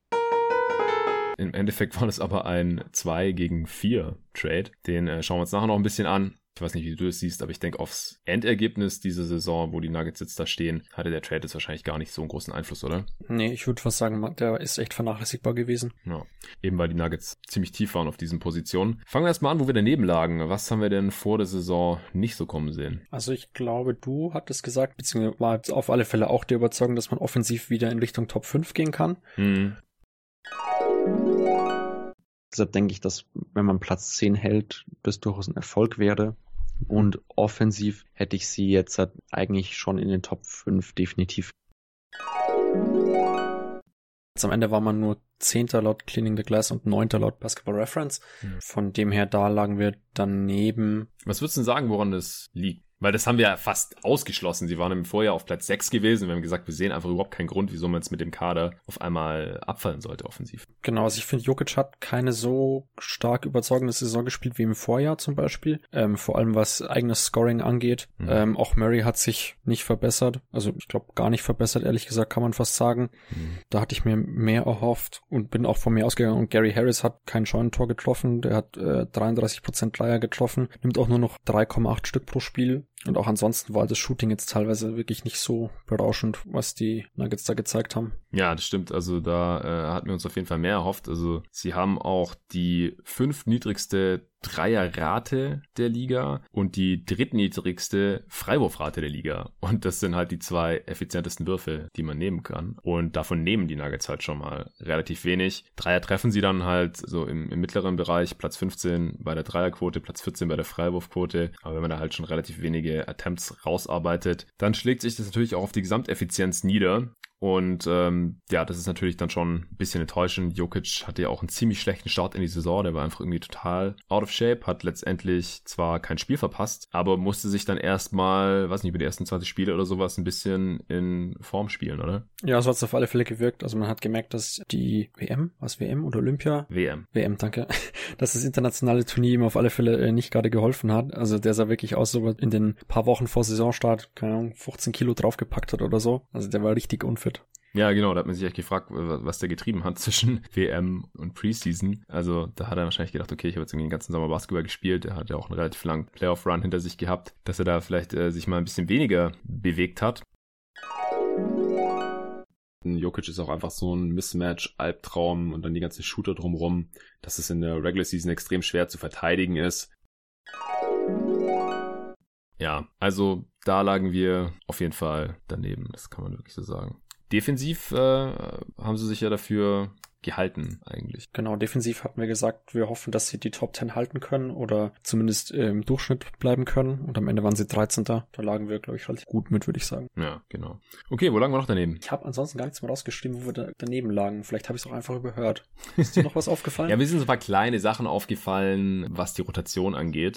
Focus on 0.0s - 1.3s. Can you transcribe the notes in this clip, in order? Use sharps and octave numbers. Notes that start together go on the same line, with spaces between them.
A#4
A#4
B4
A#4
G#4
A4
G#4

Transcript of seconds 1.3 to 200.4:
Im Endeffekt war das aber ein zwei gegen gegen 4 Trade. Den äh, schauen wir uns nachher noch ein bisschen an. Ich weiß nicht, wie du das siehst, aber ich denke, aufs Endergebnis dieser Saison, wo die Nuggets jetzt da stehen, hatte der Trade jetzt wahrscheinlich gar nicht so einen großen Einfluss, oder? Nee, ich würde fast sagen, der ist echt vernachlässigbar gewesen. Ja, eben weil die Nuggets ziemlich tief waren auf diesen Positionen. Fangen wir erstmal an, wo wir daneben lagen. Was haben wir denn vor der Saison nicht so kommen sehen? Also ich glaube, du hattest gesagt, beziehungsweise war auf alle Fälle auch der Überzeugung, dass man offensiv wieder in Richtung Top 5 gehen kann. Hm. Deshalb denke ich, dass wenn man Platz 10 hält, das durchaus ein Erfolg wäre. Und offensiv hätte ich sie jetzt halt eigentlich schon in den Top 5 definitiv. Jetzt am Ende war man nur Zehnter laut Cleaning the Glass und Neunter laut Basketball Reference. Von dem her, da lagen wir daneben. Was würdest du sagen, woran das liegt? Weil das haben wir ja fast ausgeschlossen. Sie waren im Vorjahr auf Platz 6 gewesen. Wir haben gesagt, wir sehen einfach überhaupt keinen Grund, wieso man jetzt mit dem Kader auf einmal abfallen sollte offensiv. Genau, also ich finde, Jokic hat keine so stark überzeugende Saison gespielt wie im Vorjahr zum Beispiel. Ähm, vor allem was eigenes Scoring angeht. Mhm. Ähm, auch Murray hat sich nicht verbessert. Also ich glaube gar nicht verbessert, ehrlich gesagt, kann man fast sagen. Mhm. Da hatte ich mir mehr erhofft und bin auch von mir ausgegangen. Und Gary Harris hat kein Scheunentor getroffen. Der hat äh, 33% Dreier getroffen. Nimmt auch nur noch 3,8 Stück pro Spiel und auch ansonsten war das Shooting jetzt teilweise wirklich nicht so berauschend, was die Nuggets da gezeigt haben. Ja, das stimmt. Also da äh, hatten wir uns auf jeden Fall mehr erhofft. Also sie haben auch die fünf niedrigste Dreierrate der Liga und die drittniedrigste Freiwurfrate der Liga. Und das sind halt die zwei effizientesten Würfe, die man nehmen kann. Und davon nehmen die Nuggets halt schon mal relativ wenig. Dreier treffen sie dann halt so im, im mittleren Bereich, Platz 15 bei der Dreierquote, Platz 14 bei der Freiwurfquote. Aber wenn man da halt schon relativ wenige Attempts rausarbeitet, dann schlägt sich das natürlich auch auf die Gesamteffizienz nieder. Und ähm, ja, das ist natürlich dann schon ein bisschen enttäuschend. Jokic hatte ja auch einen ziemlich schlechten Start in die Saison. Der war einfach irgendwie total out of shape, hat letztendlich zwar kein Spiel verpasst, aber musste sich dann erstmal, weiß nicht, über die ersten 20 Spiele oder sowas ein bisschen in Form spielen, oder? Ja, so hat es auf alle Fälle gewirkt. Also man hat gemerkt, dass die WM, was WM oder Olympia? WM. WM, danke. Dass das internationale Turnier ihm auf alle Fälle äh, nicht gerade geholfen hat. Also der sah wirklich aus, so in den paar Wochen vor Saisonstart, keine Ahnung, 15 Kilo draufgepackt hat oder so. Also der war richtig unfit. Ja, genau, da hat man sich echt gefragt, was der getrieben hat zwischen WM und Preseason. Also da hat er wahrscheinlich gedacht, okay, ich habe jetzt irgendwie den ganzen Sommer Basketball gespielt, er hat ja auch einen relativ langen Playoff-Run hinter sich gehabt, dass er da vielleicht äh, sich mal ein bisschen weniger bewegt hat. Jokic ist auch einfach so ein Mismatch-Albtraum und dann die ganze Shooter drumrum, dass es in der Regular Season extrem schwer zu verteidigen ist. Ja, also da lagen wir auf jeden Fall daneben, das kann man wirklich so sagen. Defensiv äh, haben sie sich ja dafür gehalten eigentlich. Genau, defensiv hatten wir gesagt, wir hoffen, dass sie die Top 10 halten können oder zumindest im Durchschnitt bleiben können. Und am Ende waren sie 13. Da lagen wir, glaube ich, relativ gut mit, würde ich sagen. Ja, genau. Okay, wo lagen wir noch daneben? Ich habe ansonsten gar nichts mehr rausgeschrieben, wo wir da daneben lagen. Vielleicht habe ich es auch einfach überhört. Ist dir noch was aufgefallen? ja, mir sind so ein paar kleine Sachen aufgefallen, was die Rotation angeht.